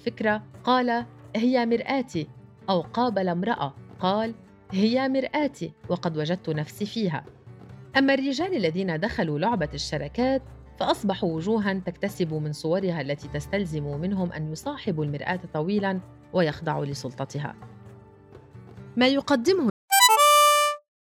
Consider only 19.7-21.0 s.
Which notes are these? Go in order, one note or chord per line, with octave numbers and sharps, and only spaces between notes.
G5
B5
A4
D5